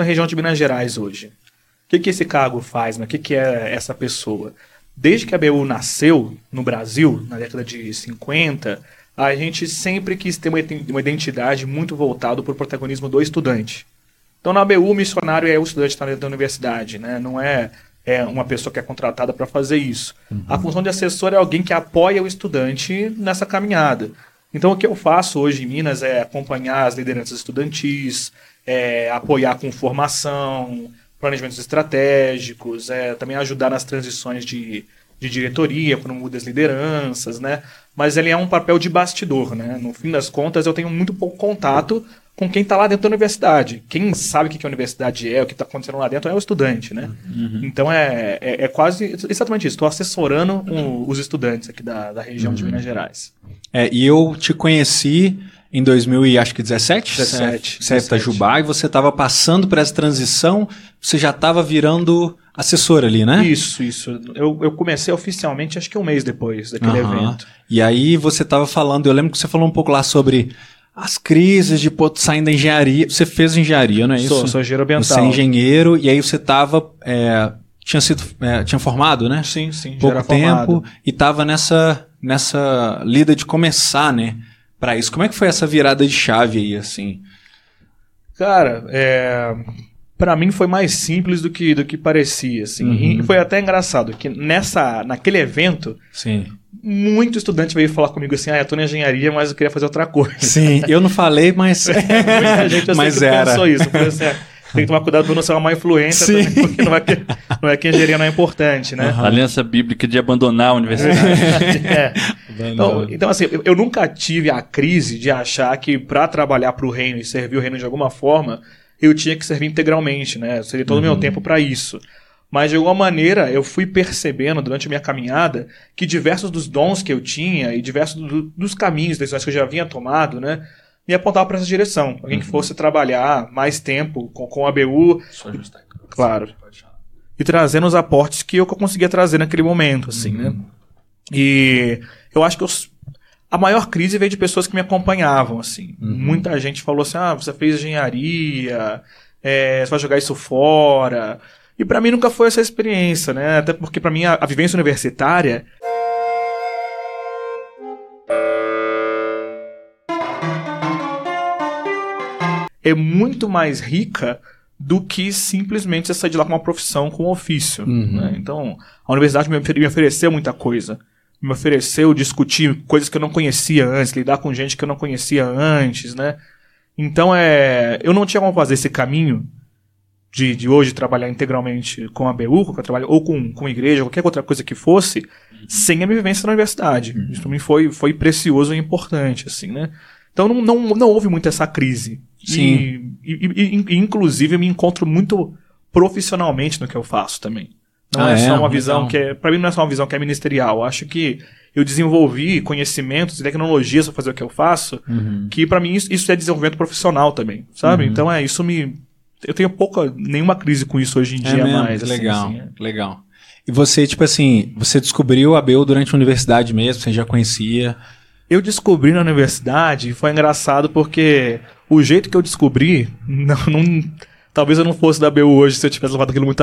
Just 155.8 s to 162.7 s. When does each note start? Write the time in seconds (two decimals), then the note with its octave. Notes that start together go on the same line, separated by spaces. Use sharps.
155.83 A#4 C5 F5
157.80 C4 G#4
158.30 A2 D5
160.09 E4
160.21 A#2
160.42 D#3
160.66 D4
160.82 D3
161.00 C#4
161.25 F4
161.59 D4
161.85 G4
162.19 B3
162.40 E3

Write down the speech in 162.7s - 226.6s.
é muito mais rica do que simplesmente você sair de lá com uma profissão, com um ofício. Uhum. Né? Então, a universidade me, me ofereceu muita coisa. Me ofereceu discutir coisas que eu não conhecia antes, lidar com gente que eu não conhecia antes, né? Então, é, eu não tinha como fazer esse caminho de, de hoje trabalhar integralmente com a BU, com trabalho, ou com, com igreja, qualquer outra coisa que fosse, uhum. sem a minha vivência na universidade. Uhum. Isso para mim foi, foi precioso e importante, assim, né? Então não, não, não houve muito essa crise. Sim. E, e, e, inclusive, eu me encontro muito profissionalmente no que eu faço também. Não ah, é, só uma visão então. que é. Pra mim, não é só uma visão que é ministerial. Eu acho que eu desenvolvi conhecimentos e tecnologias para fazer o que eu faço, uhum. que para mim isso, isso, é desenvolvimento profissional também, sabe? Uhum. Então é, isso me eu tenho pouca, nenhuma crise com isso hoje em é dia mesmo? mais. Assim, legal, assim, é. legal. E você, tipo assim, você descobriu a BU durante a universidade mesmo? Você já conhecia? Eu descobri na universidade e foi engraçado porque o jeito que eu descobri, não, não, talvez eu não fosse da BU hoje se eu tivesse levado aquilo muito